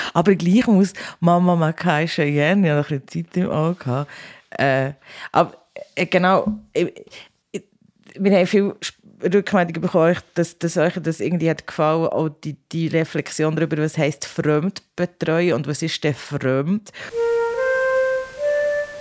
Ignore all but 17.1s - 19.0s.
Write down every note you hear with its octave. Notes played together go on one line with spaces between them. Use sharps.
A#4
C5
D5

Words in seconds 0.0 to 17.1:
Aber gleich muss Mama Makai Cheyenne, ja noch ein bisschen Zeit im Auge. Äh, aber äh, genau. Ich, ich, wir haben viel Rückmeldungen bekommen, dass, dass euch das irgendwie hat gefallen, auch die, die Reflexion darüber, was heisst Fremdbetreuen und was ist denn fremd.